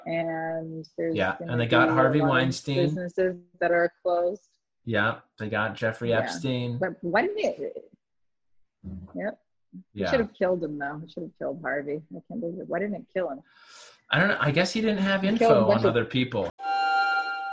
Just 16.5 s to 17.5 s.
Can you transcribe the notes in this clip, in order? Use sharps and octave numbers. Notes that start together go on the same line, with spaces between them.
G5 F6